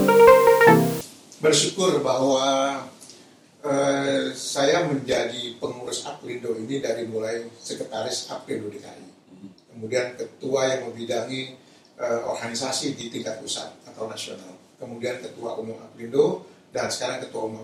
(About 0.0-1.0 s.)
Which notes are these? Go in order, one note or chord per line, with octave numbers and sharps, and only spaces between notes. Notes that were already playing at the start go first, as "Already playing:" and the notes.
Already playing: D3 G3 C4
A#4
A#4
C5
A#4
A#4
C3 E3 A#3 A4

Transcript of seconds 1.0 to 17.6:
bersyukur bahwa eh, saya menjadi pengurus Aprindo ini dari mulai sekretaris Aprindo DKI, kemudian ketua yang membidangi eh, organisasi di tingkat pusat atau nasional, kemudian ketua umum Aprindo dan sekarang ketua umum